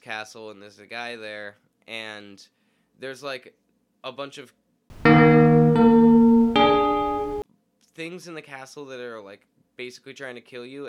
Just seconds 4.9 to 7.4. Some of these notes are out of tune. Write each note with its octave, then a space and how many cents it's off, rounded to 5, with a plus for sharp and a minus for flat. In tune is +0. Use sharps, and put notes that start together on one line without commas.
D#3 +0 A#3 +25
A#3 +0 A#4 -40
D4 +0 G#4 +0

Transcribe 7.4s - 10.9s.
things in the castle that are like basically trying to kill you,